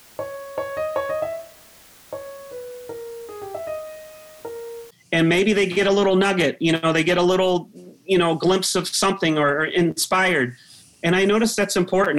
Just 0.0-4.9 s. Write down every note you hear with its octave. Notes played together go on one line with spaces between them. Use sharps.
C#5
C#5
D#5
C#5
D#5
E5
C#5
B4
A#4
G#4
G4
E5
D#5
A#4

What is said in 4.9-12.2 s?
and maybe they get a little nugget. You know, they get a little you know glimpse of something or, or inspired. And I notice that's important.